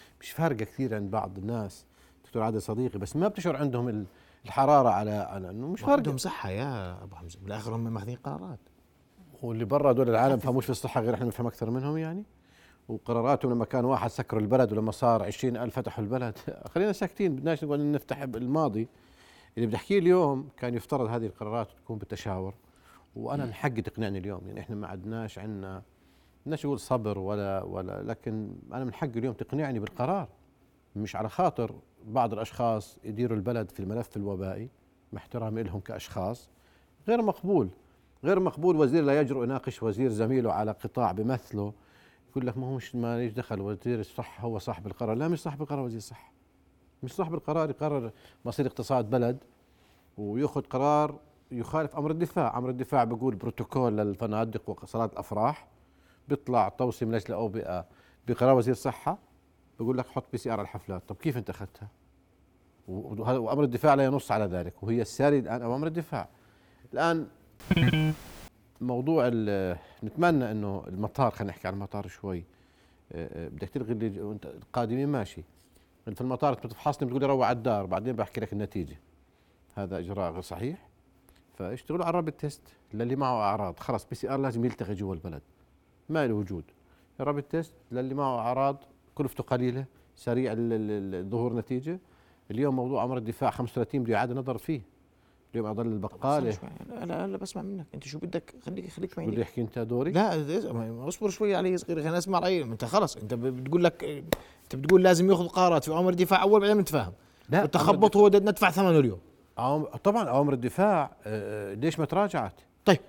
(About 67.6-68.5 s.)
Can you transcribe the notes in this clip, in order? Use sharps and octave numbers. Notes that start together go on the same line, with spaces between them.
F#3
E3
B2
F3
D#3